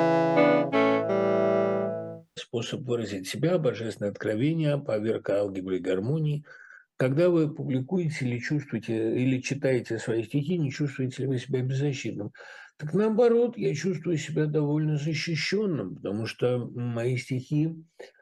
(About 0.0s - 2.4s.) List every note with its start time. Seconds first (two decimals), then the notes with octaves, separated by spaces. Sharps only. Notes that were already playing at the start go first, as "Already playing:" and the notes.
Already playing: C#3 E3
0.36 B3 D4
0.72 A2 E3 A3 C#4
1.09 G3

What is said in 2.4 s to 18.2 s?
Способ выразить себя, божественное откровение, поверка алгебры и гармонии. Когда вы публикуете или чувствуете, или читаете свои стихи, не чувствуете ли вы себя беззащитным? Так наоборот, я чувствую себя довольно защищенным, потому что мои стихи,